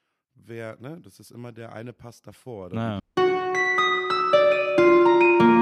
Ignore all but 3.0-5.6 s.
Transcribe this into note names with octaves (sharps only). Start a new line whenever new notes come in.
F#4
B6
D#6
E6
D5
D#7
F4
A#5
D#7
A#3